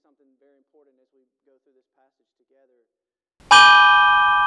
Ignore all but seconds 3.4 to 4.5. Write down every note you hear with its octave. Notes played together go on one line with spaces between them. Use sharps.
G#5 B5 D6 G6 D#7 G7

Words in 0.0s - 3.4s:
something very important as we go through this passage together